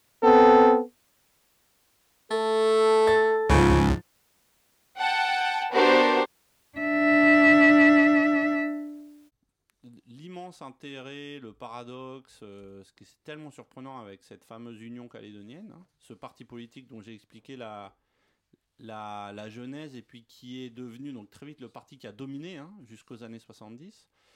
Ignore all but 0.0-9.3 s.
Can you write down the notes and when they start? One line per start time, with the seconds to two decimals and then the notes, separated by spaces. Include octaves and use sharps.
0.23 B3 C4 A4
2.31 A3 A4
3.07 A6
3.50 C#2 G#2 C#3 F3
4.97 F#5 G5 A5
5.72 B3 D4 F#4 G4 A#4 C5
6.78 D4 E5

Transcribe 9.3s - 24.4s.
l'immense intérêt, le paradoxe, euh, ce qui est tellement surprenant avec cette fameuse union calédonienne, hein, ce parti politique dont j'ai expliqué la, la, la, genèse et puis qui est devenu donc très vite le parti qui a dominé hein, jusqu'aux années 70